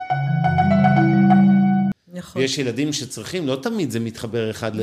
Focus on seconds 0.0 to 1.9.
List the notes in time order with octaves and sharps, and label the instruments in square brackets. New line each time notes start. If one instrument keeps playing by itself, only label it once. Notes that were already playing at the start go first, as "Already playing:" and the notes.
Already playing: [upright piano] F#5
[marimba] C#3 [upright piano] F#5
[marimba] E3
[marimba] F#2 [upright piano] F#5
[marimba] G3 [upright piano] F#5
[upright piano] E5
[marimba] C#3 [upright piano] F#5
[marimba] E4 [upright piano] F#5
[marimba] G3
[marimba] G3 [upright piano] F#5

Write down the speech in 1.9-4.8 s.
נכון. ויש ילדים שצריכים, לא תמיד זה מתחבר אחד נכון.